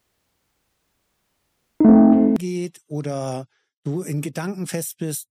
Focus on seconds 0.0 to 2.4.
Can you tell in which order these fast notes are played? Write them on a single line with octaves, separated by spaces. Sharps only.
D#4 A3 C4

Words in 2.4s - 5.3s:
geht oder du in Gedanken fest bist,